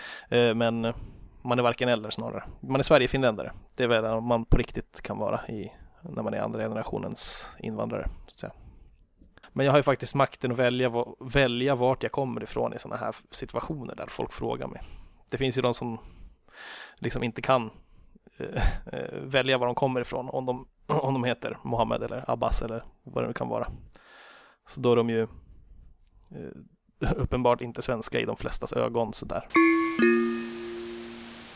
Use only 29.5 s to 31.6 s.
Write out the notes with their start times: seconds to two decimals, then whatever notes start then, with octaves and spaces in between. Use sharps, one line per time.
29.55 E4 C#6 C7 C#7
29.99 A#3 F4